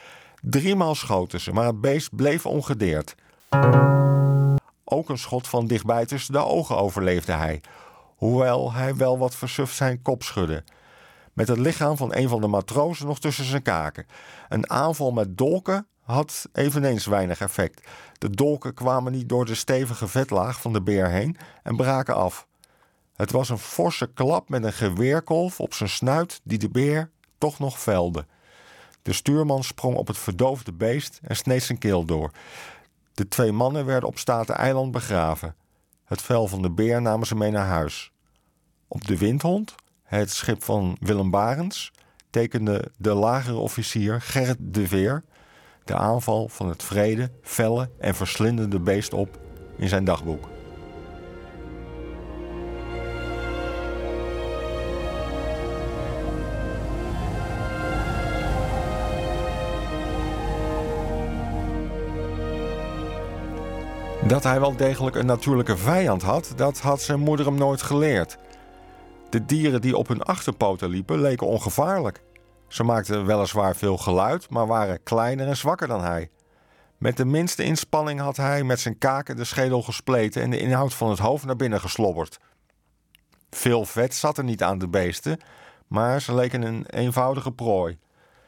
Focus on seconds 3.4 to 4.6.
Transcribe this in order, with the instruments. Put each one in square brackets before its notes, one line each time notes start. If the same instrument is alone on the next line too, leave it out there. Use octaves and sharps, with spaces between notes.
[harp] C#3
B2
C#3